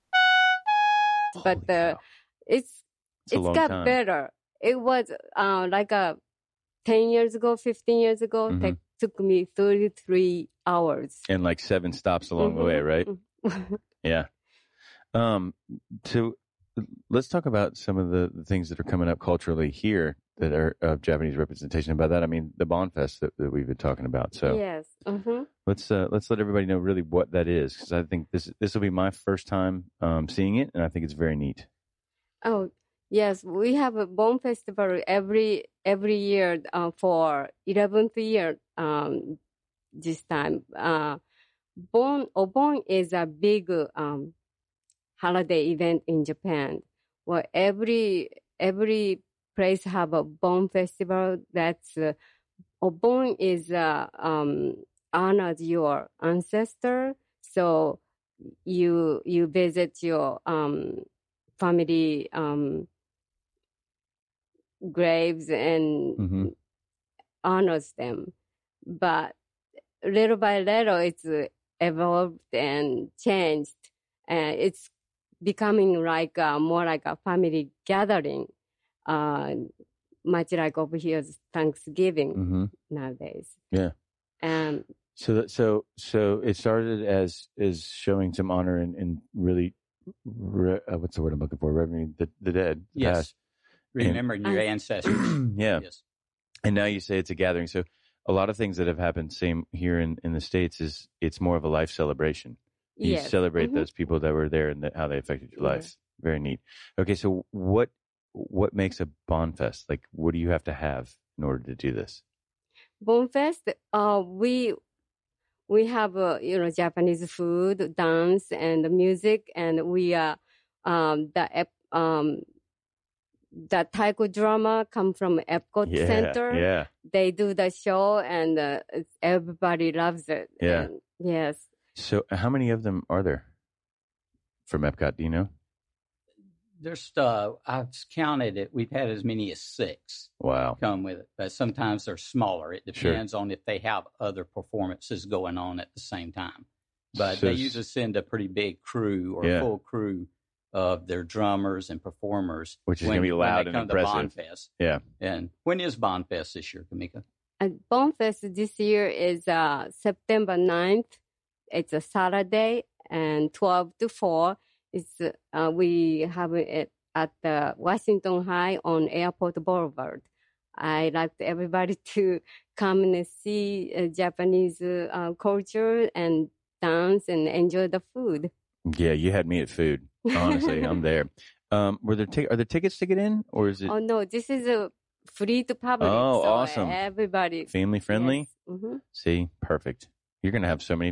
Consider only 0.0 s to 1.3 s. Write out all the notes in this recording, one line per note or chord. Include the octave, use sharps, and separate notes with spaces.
F#5
G#5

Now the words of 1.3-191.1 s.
Holy but uh, cow. it's It's it's got time. better. It was uh, like a 10 years ago, 15 years ago, Mhm. take, took me 33 hours. and like seven stops along the way, Mhm. right? Yeah. Um. So let's talk about some of the, the things that are coming up culturally here that are of Japanese representation. By that, I mean the Bonfest that, that we've been talking about. So yes. hmm let's uh, let's let everybody know really what that is because I think this this will be my first time um, seeing it, and I think it's very neat. Oh, yes. We have a Bon Festival every, every year, uh, for 11th year, um, this time. Uh, Bon, Obon is a big, um, holiday event in Japan where every, every place have a Bon Festival that's, uh, Obon is, uh, um, your ancestor. So you, you visit your, um, family um, graves and Mhm. honors them. But little by little, it's uh, evolved and changed, and it's becoming like uh, more like a family gathering, uh, much like over here's Thanksgiving hmm nowadays. Yeah. Um, So that so so it started as as showing some honor and, and really re, uh, what's the word I'm looking for? Revering the the dead. the Yes. past. Remembering your ancestors. yeah. Yes. And now you say it's a gathering. So a lot of things that have happened, same here in, in the States, is it's more of a life celebration. You yes. celebrate Mhm. those people that were there and that, how they affected your Yeah. life. Very neat. Okay, so what what makes a Bonfest? Like, what do you have to have in order to do this? Bonfest, uh, we we have uh, you know Japanese food, dance, and music, and we are um, the um, the taiko drama come from Epcot yeah, Center. yeah. They do the show, and uh, everybody loves it. Yeah. And yes, So, how many of them are there? from Epcot? Do you know? There's, uh, I've counted it. We've had as many as six Wow. come with it, but sometimes they're smaller. It Sure. depends on if they have other performances going on at the same time. But So they usually send a pretty big crew or Yeah. full crew of their drummers and performers, Which is gonna be loud they and impressive. Bonfest. Yeah. And when is Bonfest this year, Kamika? And Bonfest this year is uh, September 9th. It's a Saturday and 12 to 4. It's, uh, we have it at the Washington High on Airport Boulevard. I like everybody to come and see uh, Japanese uh, culture and dance and enjoy the food. Yeah, you had me at food. Honestly, I'm there. Um, were there ti- are there tickets to get in, or is it Oh no, this is a free to public. Oh, so awesome. Everybody. family friendly? hmm See, perfect. You're gonna have so many